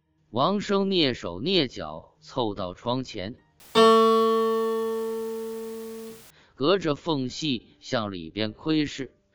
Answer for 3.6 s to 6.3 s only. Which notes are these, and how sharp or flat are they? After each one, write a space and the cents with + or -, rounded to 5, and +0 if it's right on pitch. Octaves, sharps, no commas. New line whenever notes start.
A3 +35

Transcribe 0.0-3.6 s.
王生蹑手蹑脚凑到窗前，